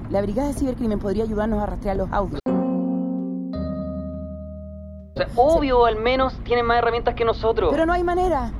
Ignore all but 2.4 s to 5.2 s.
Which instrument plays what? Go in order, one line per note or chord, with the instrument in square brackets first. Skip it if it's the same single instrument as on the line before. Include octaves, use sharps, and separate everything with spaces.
[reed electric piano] F#3 C4 [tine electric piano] A#3 G4
[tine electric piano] D#2 G3 D#5